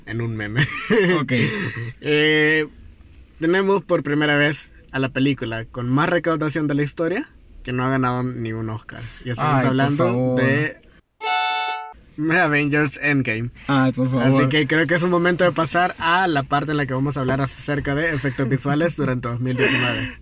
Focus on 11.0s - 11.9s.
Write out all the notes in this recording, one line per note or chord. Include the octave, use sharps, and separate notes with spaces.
A4 F#5